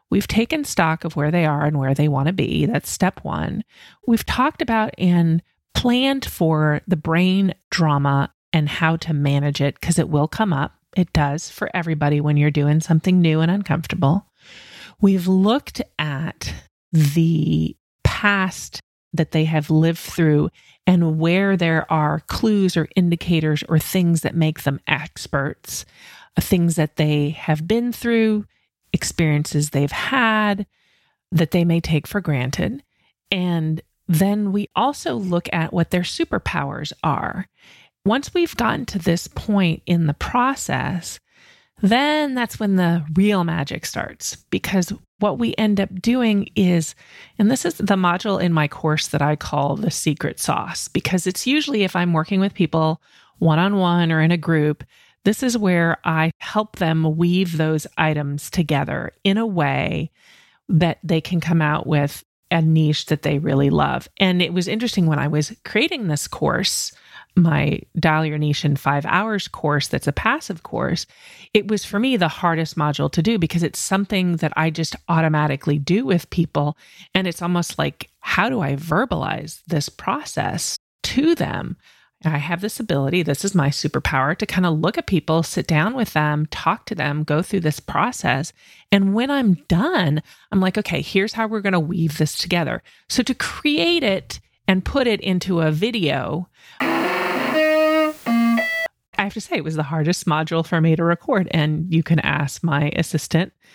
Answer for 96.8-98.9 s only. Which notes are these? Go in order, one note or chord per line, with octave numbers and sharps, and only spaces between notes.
C3 E3
F#3 F4
D#2 C3
D#4
A#3
E5